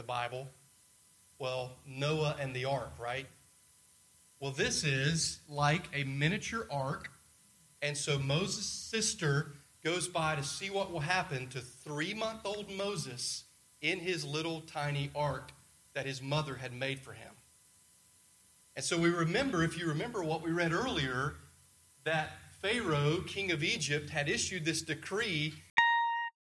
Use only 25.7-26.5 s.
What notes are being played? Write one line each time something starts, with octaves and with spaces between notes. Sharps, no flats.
A#5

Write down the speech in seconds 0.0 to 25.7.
Bible? Well, Noah and the ark, right? Well, this is like a miniature ark. And so Moses' sister goes by to see what will happen to three month old Moses in his little tiny ark that his mother had made for him. And so we remember, if you remember what we read earlier, that Pharaoh, king of Egypt, had issued this decree.